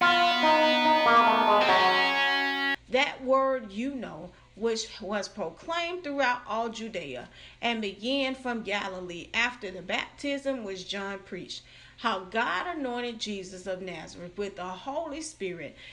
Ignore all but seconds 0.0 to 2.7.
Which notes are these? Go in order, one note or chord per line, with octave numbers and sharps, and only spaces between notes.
B3 F4
D#4
D#4
A#3
A3
G#3
C4
F#3 C#4